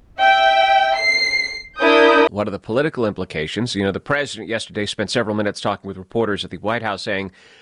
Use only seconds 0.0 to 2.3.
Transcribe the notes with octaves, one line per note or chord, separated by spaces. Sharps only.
E5 G5
C7
D4 E4 A#4 D#6 G6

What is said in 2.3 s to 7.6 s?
What are the political implications? You know, the president yesterday spent several minutes talking with reporters at the White House saying